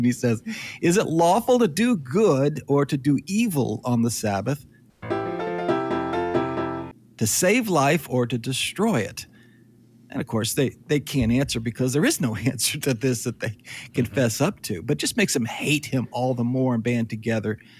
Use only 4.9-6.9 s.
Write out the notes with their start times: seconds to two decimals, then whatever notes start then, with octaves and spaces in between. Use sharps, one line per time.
5.02 A1
5.10 E4 G4
5.26 F3
5.39 F4 A4
5.47 F3
5.58 F4
5.68 C3 E4 G4
5.90 F2 E4 G4
6.13 F2 F4 A4
6.34 C3 E4 G4
6.56 F2 E4 G4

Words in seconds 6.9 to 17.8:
to save life or to destroy it? And of course, they, they can't answer because there is no answer to this that they confess mm-hmm. up to, but just makes them hate him all the more and band together